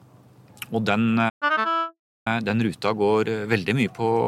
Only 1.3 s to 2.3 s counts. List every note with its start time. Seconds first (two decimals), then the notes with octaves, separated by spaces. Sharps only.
1.43 D4
1.50 D#4
1.58 A3
1.65 E4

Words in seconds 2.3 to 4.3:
den, ruta går veldig mye på